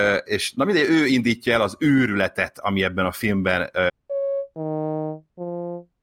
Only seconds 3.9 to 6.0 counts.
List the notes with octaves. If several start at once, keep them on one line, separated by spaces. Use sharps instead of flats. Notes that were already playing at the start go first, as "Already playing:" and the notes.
C#5
D#3
F3